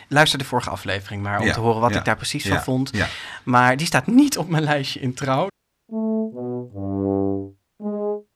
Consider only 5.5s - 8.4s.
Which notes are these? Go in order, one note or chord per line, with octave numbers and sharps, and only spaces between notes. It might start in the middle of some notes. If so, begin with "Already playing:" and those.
A3
B2
G2
G#3